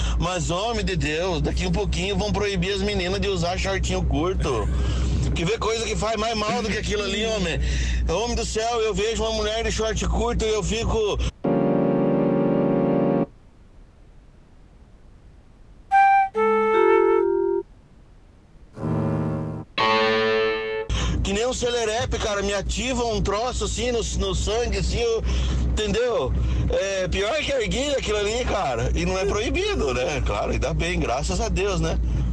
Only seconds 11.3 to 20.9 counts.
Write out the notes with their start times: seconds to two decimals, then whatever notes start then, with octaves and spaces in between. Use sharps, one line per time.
11.44 D3 F3 G3 A#3 C#4
15.92 G5
16.35 G#3 A4
16.73 F4 G4 A#5
18.76 D#2 A2
19.79 A4 C#5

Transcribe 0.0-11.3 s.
Mas, homem de Deus, daqui um pouquinho vão proibir as meninas de usar shortinho curto. Que vê coisa que faz mais mal do que aquilo ali, homem. Homem do céu, eu vejo uma mulher de short curto e eu fico